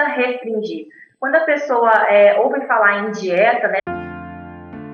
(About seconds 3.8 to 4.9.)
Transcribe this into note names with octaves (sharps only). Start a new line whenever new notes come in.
F2 D3 A3 F4
D3 A3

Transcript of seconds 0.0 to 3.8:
restringir. Quando a pessoa é, ouve falar em dieta, né,